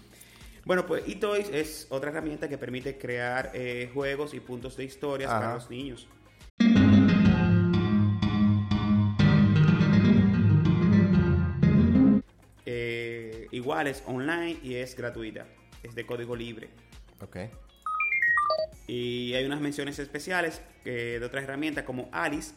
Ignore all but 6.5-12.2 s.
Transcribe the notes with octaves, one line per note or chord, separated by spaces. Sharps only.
G3 A#3
G2 G#3 C4
G#3 C4
F3 G#3
G#2 F3
G#2
G#2
G#2
G#2 D#3 G3
D#3
G#2 F3
D#3 G3
F3 G#3
G3 A#3
G#2
F3
D#3
G#2 F3
F3 G#3
G3
F3
F2 C#3 F3
F2 C#3 F3 G#3
G3 A#3
G#3 C4